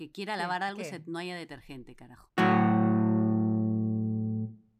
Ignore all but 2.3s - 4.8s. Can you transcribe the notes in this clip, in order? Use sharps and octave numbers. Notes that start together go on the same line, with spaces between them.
A2 F#3 F#4